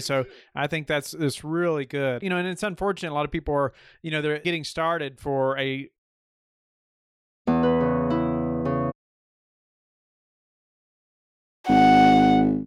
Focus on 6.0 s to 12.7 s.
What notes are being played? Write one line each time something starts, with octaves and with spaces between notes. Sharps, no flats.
E2
B4
C#3
E4
C#3
G#1 F#5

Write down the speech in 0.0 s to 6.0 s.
So I think that's that's really good, you know. And it's unfortunate a lot of people are, you know, they're getting started for a